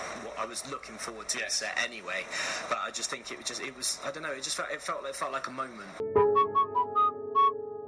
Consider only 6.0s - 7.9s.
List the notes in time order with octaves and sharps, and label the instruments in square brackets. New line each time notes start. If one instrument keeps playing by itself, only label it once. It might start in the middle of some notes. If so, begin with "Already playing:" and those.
Already playing: [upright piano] A4
[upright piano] G#4 [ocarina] B5
[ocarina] C#6
C#6
B5
D#6
C#6